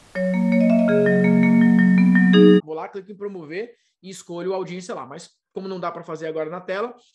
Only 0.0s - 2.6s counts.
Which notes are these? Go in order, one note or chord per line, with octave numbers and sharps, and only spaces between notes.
F#3 C#5
A#3
A#3 C#5
D#5
A#3 E5
D#5
C#3 G#4
F#3
A#3
A#3
F#3
F#3
B3
F#3
D#4 G#4